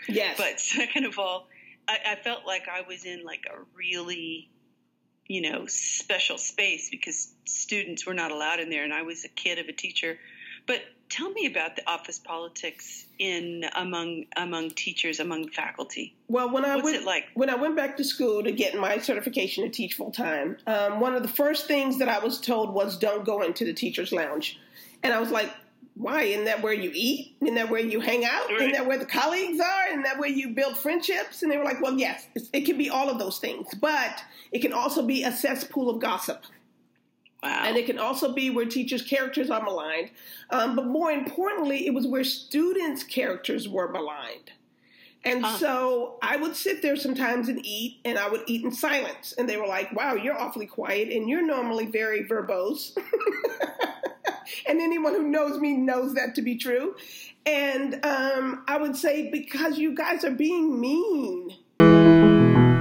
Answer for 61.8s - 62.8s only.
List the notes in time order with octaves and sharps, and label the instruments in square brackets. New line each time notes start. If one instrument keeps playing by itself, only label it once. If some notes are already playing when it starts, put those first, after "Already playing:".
Already playing: [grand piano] E3 [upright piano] G#3
[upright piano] E4
E4
G#3
B2
B2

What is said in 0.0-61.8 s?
Yes. But second of all, I, I felt like I was in like a really, you know, special space because students were not allowed in there, and I was a kid of a teacher. But tell me about the office politics in among among teachers, among faculty. Well, when I What's went like? when I went back to school to get my certification to teach full time, um, one of the first things that I was told was don't go into the teachers' lounge, and I was like, "Why? Isn't that where you eat? Isn't that where you hang out? Isn't that where the colleagues are? Isn't that where you build friendships?" And they were like, "Well, yes, it can be all of those things, but it can also be a cesspool of gossip." Wow. And it can also be where teachers' characters are maligned. Um, but more importantly, it was where students' characters were maligned. And Huh. so I would sit there sometimes and eat, and I would eat in silence. And they were like, wow, you're awfully quiet, and you're normally very verbose. and anyone who knows me knows that to be true. And um, I would say, because you guys are being mean.